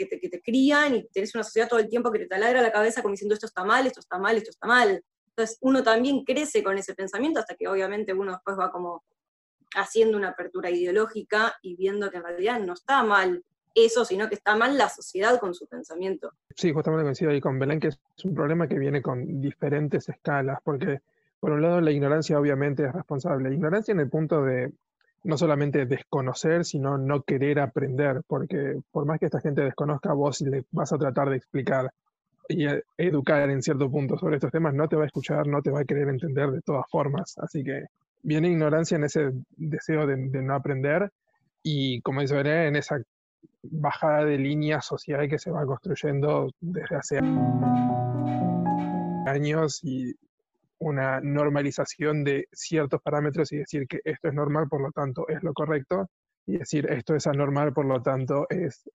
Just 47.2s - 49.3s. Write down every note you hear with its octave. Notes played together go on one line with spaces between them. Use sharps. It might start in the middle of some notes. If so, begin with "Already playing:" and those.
Already playing: D#3 C4
B2
B3
B2
D4
F3
D4 G#5
F3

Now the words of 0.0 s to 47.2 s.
que te, que te crían y tenés una sociedad todo el tiempo que te taladra la cabeza como diciendo esto está mal, esto está mal, esto está mal. Entonces uno también crece con ese pensamiento hasta que obviamente uno después va como haciendo una apertura ideológica y viendo que en realidad no está mal eso, sino que está mal la sociedad con su pensamiento. Sí, justamente coincido ahí con Belén, que es un problema que viene con diferentes escalas, porque por un lado la ignorancia obviamente es responsable. Ignorancia en el punto de no solamente desconocer, sino no querer aprender, porque por más que esta gente desconozca, vos le vas a tratar de explicar y educar en cierto punto sobre estos temas, no te va a escuchar, no te va a querer entender de todas formas. Así que viene ignorancia en ese deseo de, no aprender y, como dice Veré, en esa bajada de línea social que se va construyendo desde hace